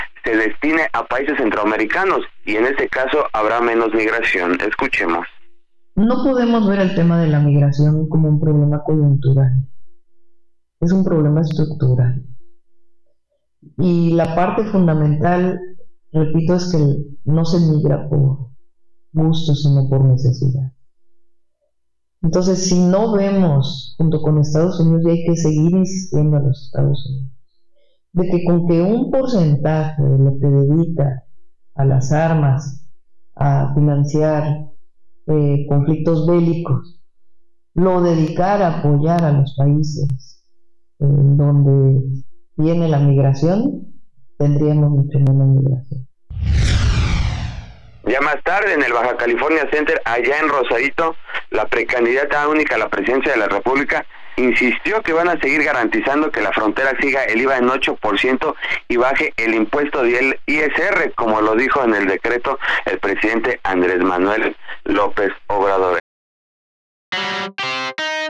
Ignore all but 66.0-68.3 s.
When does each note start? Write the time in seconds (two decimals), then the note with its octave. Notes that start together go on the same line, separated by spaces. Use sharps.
67.13 F#3 G3
67.59 G4 C5
67.99 D#4